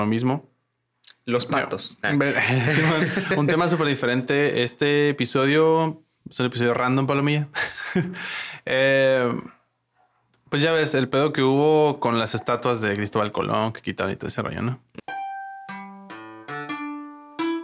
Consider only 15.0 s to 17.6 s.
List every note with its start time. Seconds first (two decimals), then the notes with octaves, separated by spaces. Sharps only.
15.08 G5
15.69 G3
16.10 A2
16.48 D3
16.69 D4
17.39 E4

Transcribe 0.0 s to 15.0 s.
lo mismo. Los patos. un tema súper diferente. Este episodio es un episodio random, Palomilla. eh, pues ya ves el pedo que hubo con las estatuas de Cristóbal Colón que quitaron y todo ese rollo, ¿no?